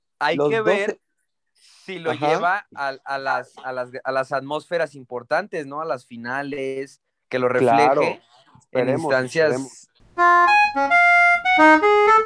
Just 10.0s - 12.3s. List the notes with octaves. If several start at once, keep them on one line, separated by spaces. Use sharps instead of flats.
F4
G#5
C#4
F5
F#5
D#4
G#4
A4